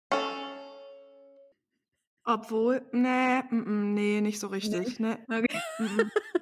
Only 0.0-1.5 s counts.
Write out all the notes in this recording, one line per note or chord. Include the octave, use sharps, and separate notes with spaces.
C#4 A4